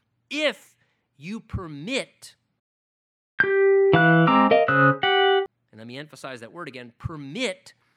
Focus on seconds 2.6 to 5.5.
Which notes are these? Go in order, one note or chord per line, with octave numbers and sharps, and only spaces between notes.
G4 G6
E3 F5 F#6
G#3 C4 A#5 D6 E6
A#4 D#5 F5
C#3 C5 D#6 E6 F#6
G4 F#5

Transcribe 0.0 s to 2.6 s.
if you permit,